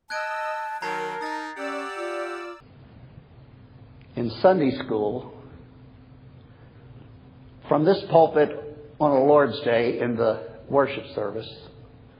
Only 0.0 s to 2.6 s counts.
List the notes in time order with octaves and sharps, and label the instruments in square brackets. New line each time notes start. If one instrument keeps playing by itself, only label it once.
[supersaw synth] D#5 E6 [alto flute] A5 [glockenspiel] F#6 G#6 D7
[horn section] D#3 F#3 [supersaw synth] A#4 [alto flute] A5 [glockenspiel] A#5 G#6 C7
[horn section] D#4 [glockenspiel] D#6 A6
[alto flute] C#4 [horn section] G4 F#5 [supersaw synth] D5 E6
[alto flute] F4